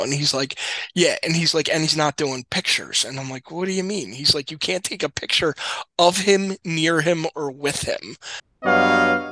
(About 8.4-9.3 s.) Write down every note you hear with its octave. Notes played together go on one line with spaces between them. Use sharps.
G2 F#3 B3 C#5 D#5 F5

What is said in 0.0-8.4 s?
And he's like, yeah, and he's like, and he's not doing pictures, and I'm like, what do you mean? He's like, you can't take a picture of him, near him, or with him.